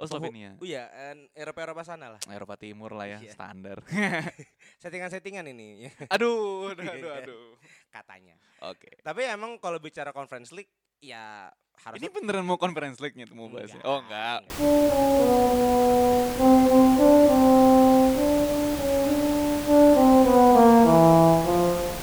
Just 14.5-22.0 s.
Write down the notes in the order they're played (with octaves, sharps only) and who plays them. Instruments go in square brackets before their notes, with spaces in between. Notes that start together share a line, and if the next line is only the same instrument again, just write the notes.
[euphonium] D4
C#4
B3
B3
C4
C4
D4
C4
D4
D4
C#4
D4
D4
C4
B3
A#3
E3
F3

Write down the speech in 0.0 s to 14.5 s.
Oh, Slovenia. Oh iya, en- Eropa-Eropa sana lah. Eropa Timur lah ya, Iya. standar. Settingan-settingan ini aduh, aduh, aduh, aduh. katanya. Oke. Tapi emang kalau bicara Conference League ya harus Ini beneran mau conference league-nya tuh mau bahasnya? Enggak, Oh enggak, enggak.